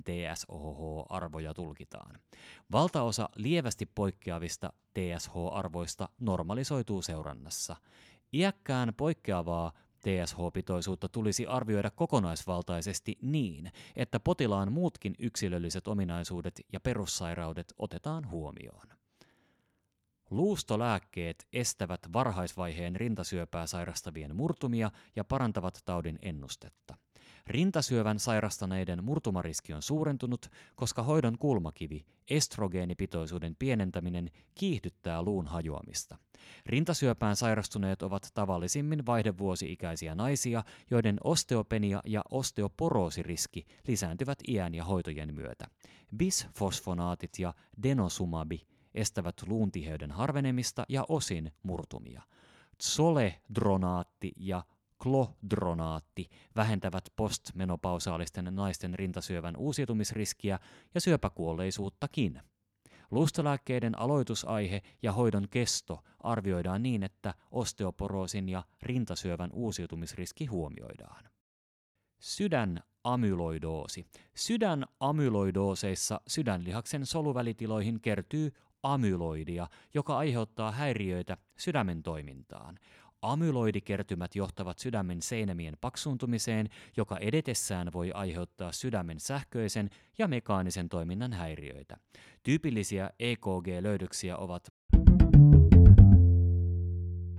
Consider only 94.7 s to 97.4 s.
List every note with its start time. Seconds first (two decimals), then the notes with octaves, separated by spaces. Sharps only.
94.93 E3
95.07 F3
95.20 E3
95.33 D3
95.53 E2
95.72 F2
95.86 G2
95.98 G2
96.12 F2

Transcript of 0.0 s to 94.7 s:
TSH-arvoja tulkitaan. Valtaosa lievästi poikkeavista TSH-arvoista normalisoituu seurannassa. Iäkkään poikkeavaa TSH-pitoisuutta tulisi arvioida kokonaisvaltaisesti niin, että potilaan muutkin yksilölliset ominaisuudet ja perussairaudet otetaan huomioon. Luustolääkkeet estävät varhaisvaiheen rintasyöpää sairastavien murtumia ja parantavat taudin ennustetta. Rintasyövän sairastaneiden murtumariski on suurentunut, koska hoidon kulmakivi, estrogeenipitoisuuden pienentäminen, kiihdyttää luun hajoamista. Rintasyöpään sairastuneet ovat tavallisimmin vaihdevuosi-ikäisiä naisia, joiden osteopenia ja osteoporoosiriski lisääntyvät iän ja hoitojen myötä. Bisfosfonaatit ja denosumabi estävät luuntiheyden harvenemista ja osin murtumia. Zoledronaatti ja klodronaatti vähentävät postmenopausaalisten naisten rintasyövän uusiutumisriskiä ja syöpäkuolleisuuttakin. Luustolääkkeiden aloitusaihe ja hoidon kesto arvioidaan niin, että osteoporoosin ja rintasyövän uusiutumisriski huomioidaan. Sydän amyloidoosi. Sydän amyloidooseissa sydänlihaksen soluvälitiloihin kertyy amyloidia, joka aiheuttaa häiriöitä sydämen toimintaan. Amyloidikertymät johtavat sydämen seinämien paksuuntumiseen, joka edetessään voi aiheuttaa sydämen sähköisen ja mekaanisen toiminnan häiriöitä. Tyypillisiä EKG-löydöksiä ovat